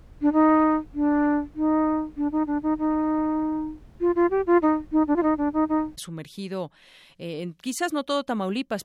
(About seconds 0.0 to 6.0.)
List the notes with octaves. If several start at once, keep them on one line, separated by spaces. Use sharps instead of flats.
D4
D#4
D4
D#4
D4
D#4
D4
D#4
D#4
F4
F4
G4
F4
D#4
D#4
D4
F4
D#4
D4
D#4
D#4